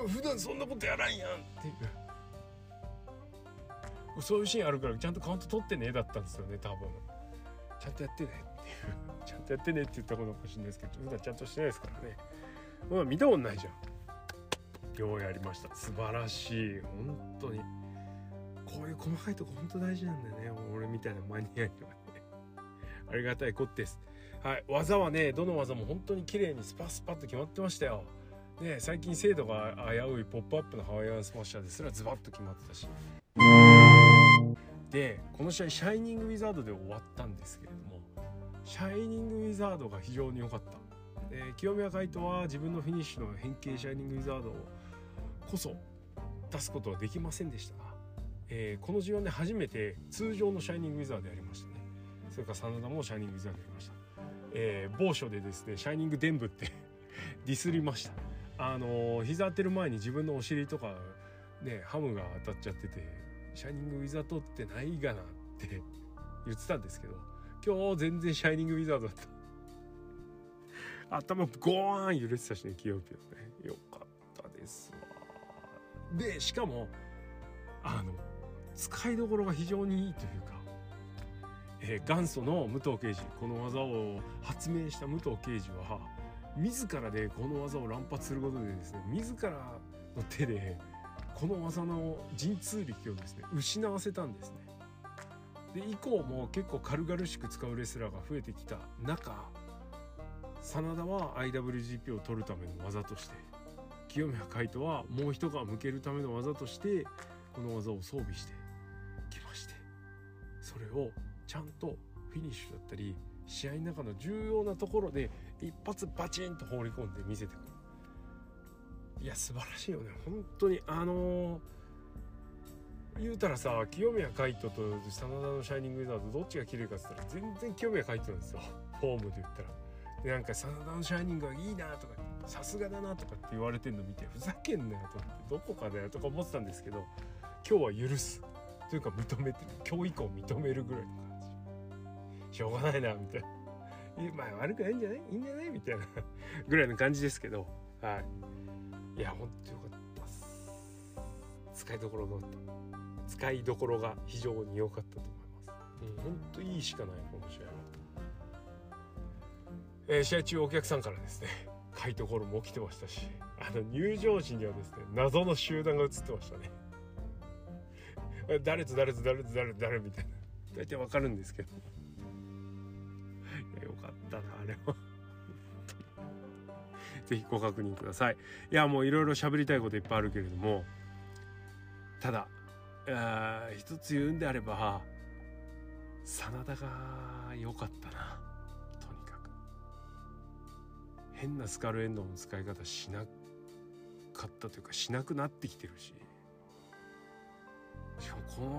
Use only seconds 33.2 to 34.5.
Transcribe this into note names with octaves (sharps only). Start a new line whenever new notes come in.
A#2 D3 C6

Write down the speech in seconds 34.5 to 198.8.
でこの試合「シャイニング・ウィザード」で終わったんですけれどもシャイニング・ウィザードが非常に良かった。で清宮海斗は自分のフィニッシュの変形シャイニング・ウィザードこそ出すことはできませんでしたが、えー、この G1 で初めて通常のシャイニング・ウィザードやりましたね。それから真田もシャイニング・ウィザードやりました、えー、某所でですねシャイニング・デンブってディスりました。あのー、膝当てる前に自分のお尻とかねハムが当たっちゃっててシャイニング・ウィザードってないがなって言ってたんですけど今日全然シャイニング・ウィザードだった。頭ゴーン揺れてたしね清ピオね。よかったですわ。でしかもあの使いどころが非常にいいというか、えー、元祖の武藤刑事この技を発明した武藤刑事は自らでこの技を乱発することでですね自らの手でこの技の神通力をですね失わせたんですね。で以降も結構軽々しく使うレスラーが増えてきた中 真田は IWGP を取るための技として 清宮海斗はもう一皮向けるための技としてこの技を装備してきましてそれをちゃんとフィニッシュだったり試合の中の重要なところで一発バチンと放り込んで見せてくるいや素晴らしいよね。本当にあのー、言うたらさ清宮海斗と真田のシャイニングウィザードどっちが綺麗かっつったら全然清宮海斗なんですよ。フォームで言ったら。でなんか真田のシャイニングがいいなとかさすがだなとかって言われてんの見てふざけんなよと思ってどこかだよとか思ってたんですけど今日は許す。というか認めてる。今日以降認めるぐらいの感じ。しょうがないなみたいな。まあ悪くないんじゃない？いいんじゃない？みたいなぐらいの感じですけど。はい。いやほんとよかったっす。使いどころが使いどころが非常に良かったと思います。うんほんといいしかないこの試合は、えー、試合中お客さんからですねかいところも起きてましたしあの入場時にはですね謎の集団が映ってましたね。誰と誰と誰と誰と誰みたいな。大体わかるんですけど。いやよかったなあれは。是非ご確認ください。いやもういろいろ喋りたいこといっぱいあるけれどもただ一つ言うんであれば真田が良かったなとにかく。変なスカルエンドの使い方しなかったというかしなくなってきてるし。しかもこ